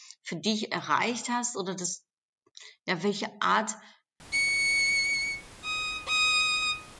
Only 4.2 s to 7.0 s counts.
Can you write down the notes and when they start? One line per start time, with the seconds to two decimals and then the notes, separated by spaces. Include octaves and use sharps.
4.32 C#7
5.64 D#6
6.08 D#6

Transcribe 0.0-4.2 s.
für dich erreicht hast oder das, ja, welche Art,